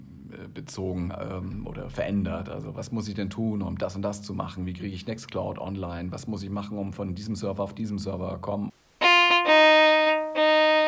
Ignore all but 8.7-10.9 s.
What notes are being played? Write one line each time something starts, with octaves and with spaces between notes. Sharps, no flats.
F4
D#4
D#4